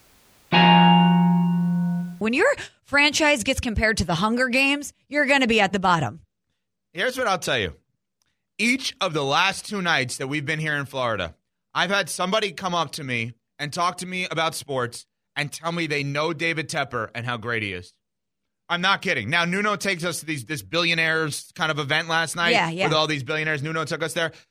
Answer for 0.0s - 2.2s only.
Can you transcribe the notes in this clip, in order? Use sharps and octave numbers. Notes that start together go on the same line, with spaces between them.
F3 F#4 F#5 G#5 A#5